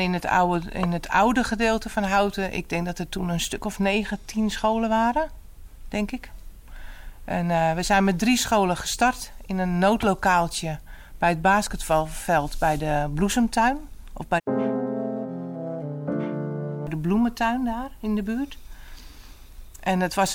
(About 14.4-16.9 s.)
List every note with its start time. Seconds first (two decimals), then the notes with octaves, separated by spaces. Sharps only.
14.47 C3 G#3 A3 C4
14.75 B3
14.87 A3
15.27 F3
15.54 E3
15.81 D3
16.07 E3 F3 A3 D4
16.14 D3
16.29 D3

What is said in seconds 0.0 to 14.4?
in het, oude, in het oude gedeelte van Houten, ik denk dat er toen een stuk of negen, tien scholen waren, denk ik. En uh, we zijn met drie scholen gestart in een noodlokaaltje bij het basketbalveld bij de Bloesemtuin. Of bij